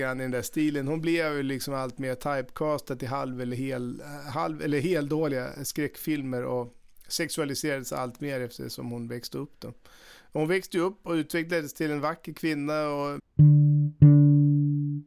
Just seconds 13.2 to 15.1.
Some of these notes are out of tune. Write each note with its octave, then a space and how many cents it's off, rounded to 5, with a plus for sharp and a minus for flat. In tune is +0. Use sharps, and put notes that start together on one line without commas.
D3 +5
D3 -15